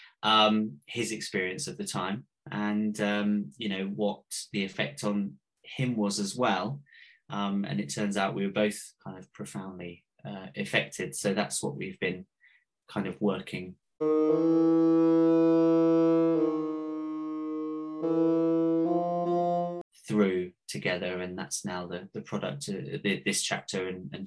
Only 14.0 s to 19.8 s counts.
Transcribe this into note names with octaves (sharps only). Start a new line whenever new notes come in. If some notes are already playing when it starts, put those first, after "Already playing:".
Already playing: D#3
E3
D#3
E3
F3
F3